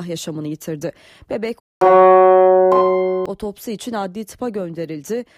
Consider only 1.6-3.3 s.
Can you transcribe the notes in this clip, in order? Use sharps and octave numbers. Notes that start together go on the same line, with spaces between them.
F#3
C6